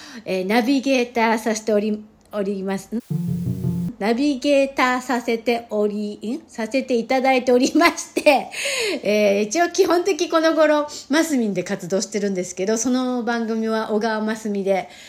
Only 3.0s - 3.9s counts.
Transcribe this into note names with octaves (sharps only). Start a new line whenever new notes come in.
D3 F3
F#2 C#3
F#2 B2
C3 F3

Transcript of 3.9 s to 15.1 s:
ナビゲーターさせており、ん？させていただいておりまして、えー一応基本的この頃、マスミンで活動してるんですけど、その番組は小川マスミで、